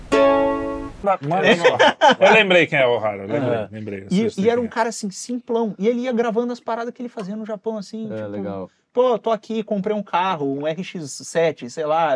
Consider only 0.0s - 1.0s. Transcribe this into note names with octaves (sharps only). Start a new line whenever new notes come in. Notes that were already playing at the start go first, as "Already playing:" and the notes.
C#4 E4 A4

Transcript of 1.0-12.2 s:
Manda, manda. Eu lembrei quem é o O'Hara. Lembrei, É. lembrei. E, e era um é. cara assim, simplão. E ele ia gravando as paradas que ele fazia no Japão, assim. É, tipo, legal. Pô, tô aqui, comprei um carro, um RX7, sei lá.